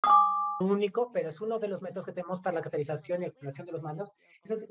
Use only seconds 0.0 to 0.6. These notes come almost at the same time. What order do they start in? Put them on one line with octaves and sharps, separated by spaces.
D#6 G#5 D6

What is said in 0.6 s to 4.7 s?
único, pero es uno de los métodos que tenemos para la catalización y exploración de los mandos. Es